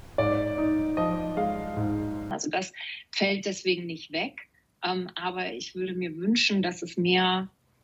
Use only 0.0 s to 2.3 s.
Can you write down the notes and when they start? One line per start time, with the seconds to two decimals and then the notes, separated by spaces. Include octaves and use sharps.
0.18 G#2 D5
0.58 D#4
0.97 F3 D#5
1.37 G#3 F5
1.77 G#2